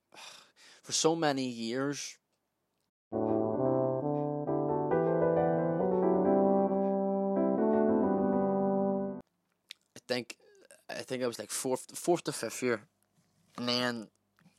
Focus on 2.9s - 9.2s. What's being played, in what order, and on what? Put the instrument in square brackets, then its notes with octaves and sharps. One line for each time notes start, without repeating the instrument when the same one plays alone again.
[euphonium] A2 [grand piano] D4 F#4
[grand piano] E4 G4
E4
[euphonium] C3 [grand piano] D4
[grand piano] C4 E4
[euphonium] D3
[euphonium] D3 [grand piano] E4 G4
[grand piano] F#4 A4
[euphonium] E3 [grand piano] G4 B4
[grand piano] A4 C5
B4 D5
D5 F#5
C5 E5
[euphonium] F#3 [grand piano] G4 B4
[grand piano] F#4 A4
E4 G4
D4 F#4
[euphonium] G3 [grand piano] C4 E4
[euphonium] G3
[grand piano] C4 E4
[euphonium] A3 [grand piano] D4 F#4
[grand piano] D4 F#4
C4 E4
[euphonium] G3 [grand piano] B3 D4
[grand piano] B3
B3